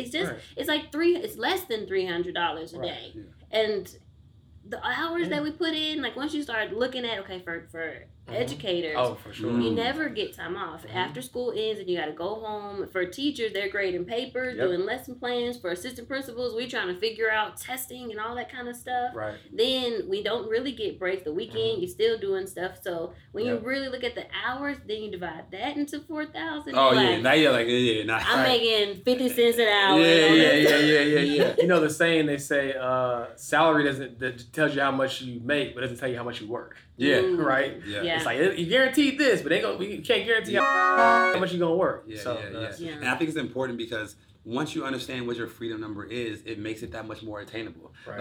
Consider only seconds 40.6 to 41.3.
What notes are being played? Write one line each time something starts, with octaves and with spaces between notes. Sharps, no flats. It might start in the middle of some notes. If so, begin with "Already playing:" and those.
Already playing: C#4 D#5 D#6
F#4
A#3 C#5 C#6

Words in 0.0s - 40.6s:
It's just right. it's like three it's less than three hundred dollars a right. day. And the hours that we put in, like once you start looking at okay, for for mm-hmm. educators. Oh, for sure. You never get time off. Mm-hmm. After school ends and you got to go home. For teachers, they're grading papers, yep. doing lesson plans. For assistant principals, we trying to figure out testing and all that kind of stuff. Right. Then we don't really get breaks. The weekend, mm-hmm. you're still doing stuff. So when yep. you really look at the hours, then you divide that into 4000 Oh, yeah. Now you're like, yeah, not I'm right. making 50 cents an hour. Yeah, yeah, yeah, yeah, yeah, yeah. you know the saying, they say uh, salary doesn't, that tells you how much you make, but doesn't tell you how much you work. Yeah. Right? Yeah. yeah. It's like, you guaranteed this, but they go, you can't guarantee yeah.